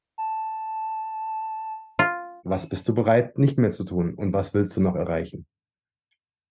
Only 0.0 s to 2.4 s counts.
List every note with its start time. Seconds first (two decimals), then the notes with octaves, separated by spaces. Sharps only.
0.18 A5
1.99 F4